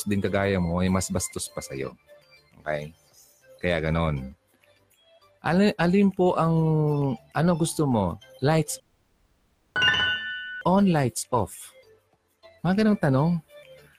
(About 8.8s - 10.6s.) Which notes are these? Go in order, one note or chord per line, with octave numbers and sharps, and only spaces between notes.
F#6
F7
A6
F#7
F#6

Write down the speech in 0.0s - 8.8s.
din kagaya mo, ay mas bastos pa sa'yo. Okay? Kaya ganon. Alin, alin po ang ano gusto mo? Lights